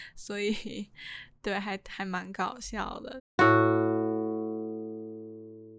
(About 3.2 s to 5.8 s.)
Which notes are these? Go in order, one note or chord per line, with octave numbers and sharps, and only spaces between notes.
A2 F#4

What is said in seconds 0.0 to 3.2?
所以，对，还还蛮搞笑的。